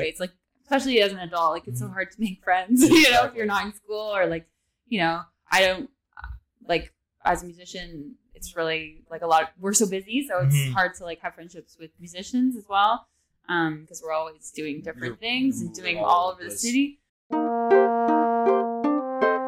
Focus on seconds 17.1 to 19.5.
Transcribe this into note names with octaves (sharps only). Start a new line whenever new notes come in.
A#3 D#4
G4 C5
D#4
G4 C5
C4 D4
A4 C5 D#5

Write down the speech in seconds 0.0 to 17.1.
ways like especially as an adult like it's so Mhm. hard to make friends you know if you're not in school or like you know I don't uh, like as a musician it's really like a lot we're so busy so it's Mhm. hard to like have friendships with musicians as well um because we're always doing different You're things and doing all all over the city